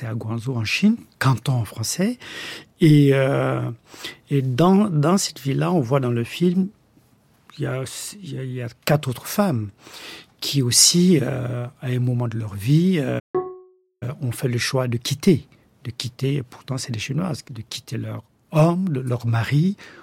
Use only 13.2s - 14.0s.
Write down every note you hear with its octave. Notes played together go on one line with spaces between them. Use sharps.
F#4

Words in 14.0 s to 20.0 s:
ont fait le choix de quitter de quitter pourtant c'est des chinoises de quitter leur hommes, leur mari,